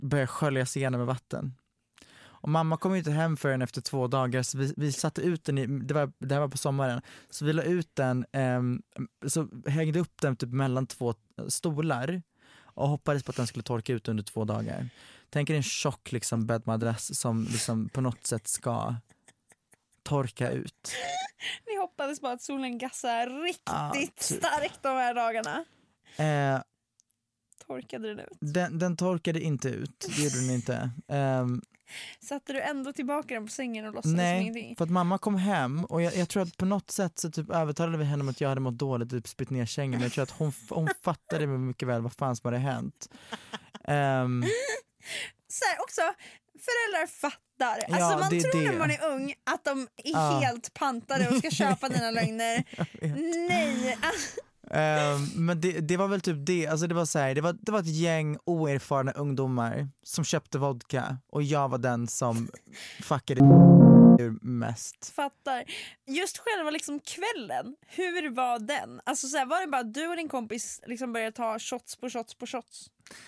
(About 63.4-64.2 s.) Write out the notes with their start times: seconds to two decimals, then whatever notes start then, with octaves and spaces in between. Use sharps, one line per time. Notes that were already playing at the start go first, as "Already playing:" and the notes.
Already playing: C#3
63.50 F3
63.80 A#3